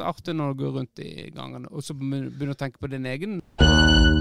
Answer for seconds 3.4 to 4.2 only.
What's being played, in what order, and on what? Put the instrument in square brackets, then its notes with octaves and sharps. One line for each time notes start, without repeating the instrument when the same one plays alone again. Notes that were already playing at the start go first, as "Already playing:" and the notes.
[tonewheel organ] A#1 [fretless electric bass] D#2 [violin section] F#6